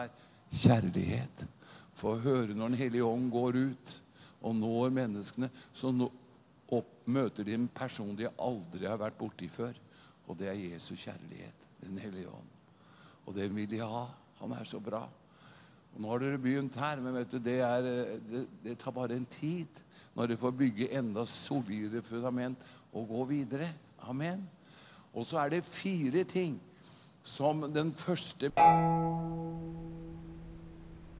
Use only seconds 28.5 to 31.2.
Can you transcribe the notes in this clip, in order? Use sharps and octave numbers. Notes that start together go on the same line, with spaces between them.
E3 F5 G#5